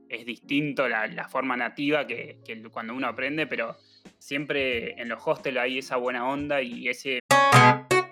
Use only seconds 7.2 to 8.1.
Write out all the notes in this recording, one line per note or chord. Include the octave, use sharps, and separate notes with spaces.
C#4
B2 G#3 B3
F#4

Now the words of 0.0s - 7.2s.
es distinto la, la forma nativa que, que, cuando uno aprende, pero siempre en los hostels hay esa buena onda y ese